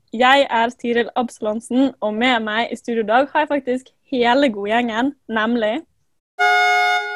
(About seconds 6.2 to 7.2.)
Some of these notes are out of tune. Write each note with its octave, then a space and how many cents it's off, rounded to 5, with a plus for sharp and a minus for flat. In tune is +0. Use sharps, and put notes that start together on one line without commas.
G#4 +0 F#5 -40